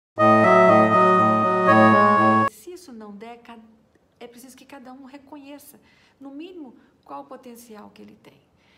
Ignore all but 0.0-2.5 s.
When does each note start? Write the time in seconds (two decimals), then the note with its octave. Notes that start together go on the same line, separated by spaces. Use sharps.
0.19 A2 D#5
0.43 F#3 E5
0.68 A2 D#5
0.93 F#3
1.18 A2
1.43 F#3
1.67 A2 C#5
1.92 G#3
2.17 A2